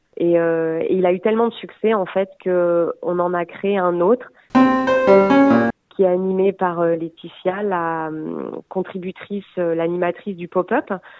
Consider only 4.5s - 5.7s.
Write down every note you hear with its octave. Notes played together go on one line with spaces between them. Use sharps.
C4
C5
G3
C#4
A#2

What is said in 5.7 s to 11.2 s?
qui est animé par Laetitia, la contributrice, l'animatrice du pop-up